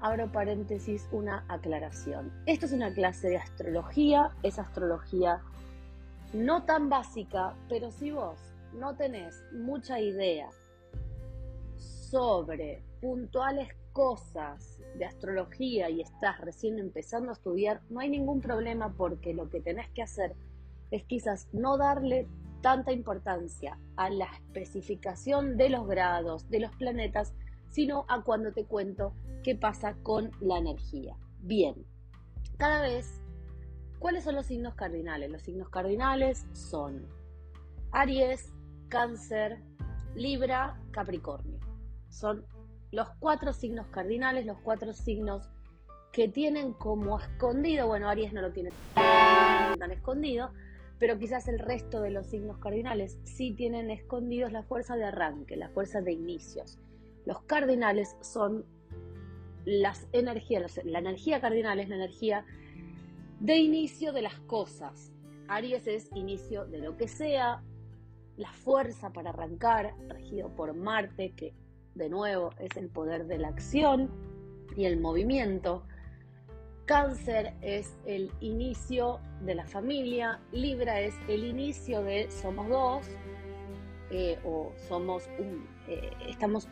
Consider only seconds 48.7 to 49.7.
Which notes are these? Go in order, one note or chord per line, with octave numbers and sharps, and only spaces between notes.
G#3 A3 E4 F#4 G4 C#5 F5 A5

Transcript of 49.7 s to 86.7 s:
tan escondido, pero quizás el resto de los signos cardinales sí tienen escondidos la fuerza de arranque, la fuerza de inicios. Los cardinales son las energías, la energía cardinal es la energía de inicio de las cosas. Aries es inicio de lo que sea, la fuerza para arrancar, regido por Marte, que de nuevo, es el poder de la acción y el movimiento. Cáncer es el inicio de la familia, Libra es el inicio de somos dos, eh, o somos eh, estamos